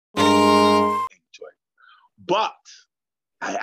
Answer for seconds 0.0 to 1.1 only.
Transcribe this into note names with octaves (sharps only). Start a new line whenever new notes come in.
G2 G#3 A#4 C6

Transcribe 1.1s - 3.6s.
enjoy. But I